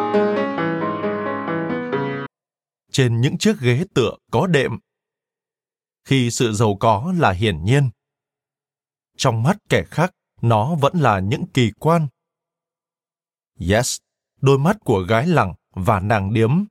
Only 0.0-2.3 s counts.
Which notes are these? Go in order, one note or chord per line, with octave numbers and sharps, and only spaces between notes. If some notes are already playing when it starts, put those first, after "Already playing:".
Already playing: A#2 D#4 G#4
G#3
C#4
E3
G#2
G#3
C#4
E3
B3
C#3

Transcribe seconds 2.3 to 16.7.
Trên những chiếc ghế tựa có đệm. Khi sự giàu có là hiển nhiên. Trong mắt kẻ khác, nó vẫn là những kỳ quan. Yes, đôi mắt của gái lẳng và nàng điếm.